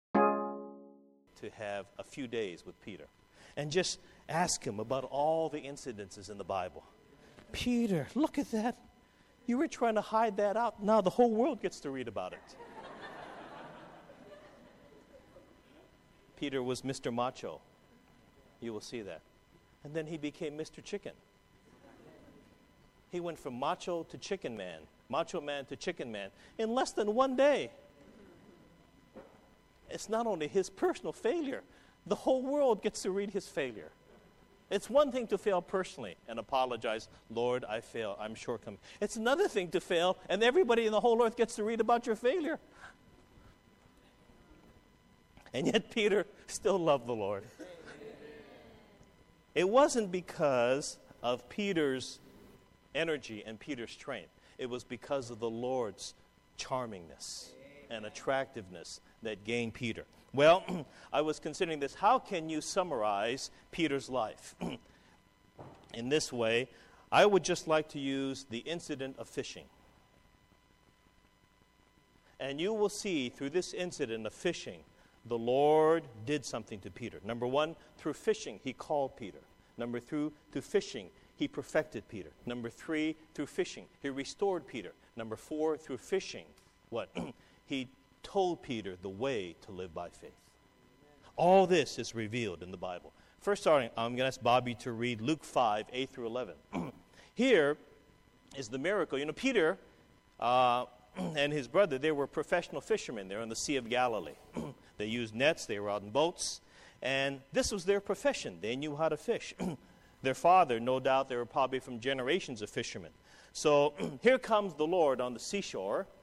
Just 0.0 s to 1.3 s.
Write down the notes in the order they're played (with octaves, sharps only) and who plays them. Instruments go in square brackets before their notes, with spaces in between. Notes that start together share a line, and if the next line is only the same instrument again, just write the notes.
[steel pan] G#3 C#4 F4 G#4